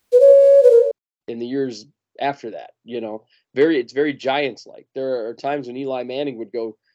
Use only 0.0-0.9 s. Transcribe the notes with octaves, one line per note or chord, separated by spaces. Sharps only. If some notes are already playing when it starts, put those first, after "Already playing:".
B4
C#5
B4
A#4